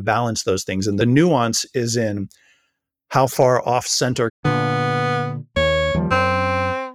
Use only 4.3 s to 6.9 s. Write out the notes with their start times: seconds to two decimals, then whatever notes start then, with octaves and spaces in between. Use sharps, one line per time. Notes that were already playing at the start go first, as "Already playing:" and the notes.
4.45 A#2 D3 B3
5.56 D#2 C#5
5.94 D#2 F3 G3
6.11 F#2 C4